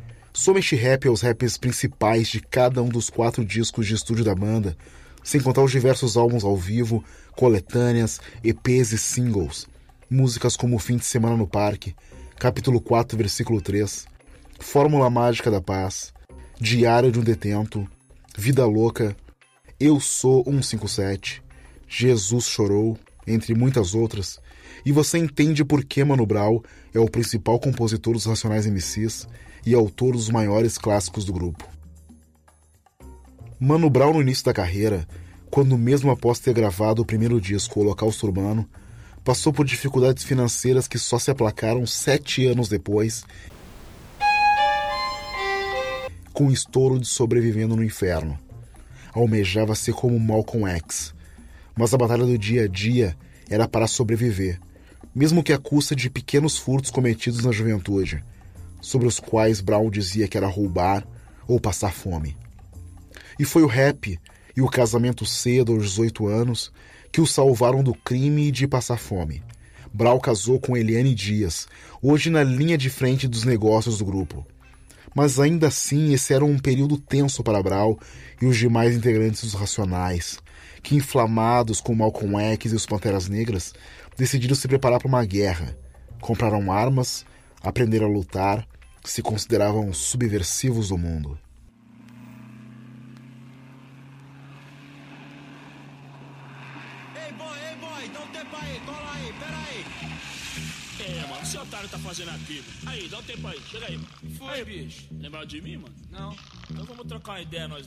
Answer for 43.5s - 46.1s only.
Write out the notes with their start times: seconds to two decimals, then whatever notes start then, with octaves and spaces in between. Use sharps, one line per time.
44.20 G#5
44.57 D5
44.90 C6
45.36 G4
45.74 C5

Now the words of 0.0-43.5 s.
Somente rap é os rappers principais de cada um dos quatro discos de estúdio da banda, sem contar os diversos álbuns ao vivo, coletâneas, EPs e singles. Músicas como Fim de Semana no Parque, capítulo 4, versículo 3, Fórmula Mágica da Paz, Diário de um Detento, Vida Louca, Eu Sou 157, Jesus Chorou, entre muitas outras, e você entende por que Mano Brown é o principal compositor dos Racionais MCs e autor dos maiores clássicos do grupo. Mano Brown no início da carreira, quando mesmo após ter gravado o primeiro disco Holocausto Urbano, passou por dificuldades financeiras que só se aplacaram sete anos depois